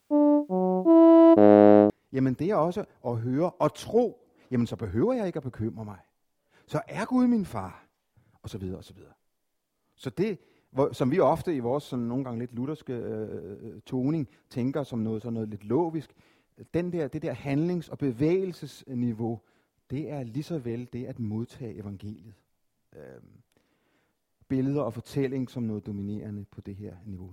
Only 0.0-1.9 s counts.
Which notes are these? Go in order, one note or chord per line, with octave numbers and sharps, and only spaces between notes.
D4
F#3
E4
G#2